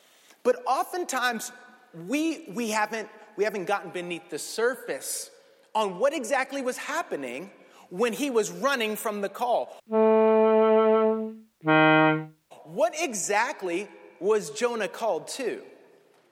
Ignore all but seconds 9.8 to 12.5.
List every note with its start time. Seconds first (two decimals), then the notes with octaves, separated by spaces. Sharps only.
9.89 A3
11.65 D#3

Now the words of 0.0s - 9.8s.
But oftentimes, we, we, haven't, we haven't gotten beneath the surface on what exactly was happening when he was running from the call.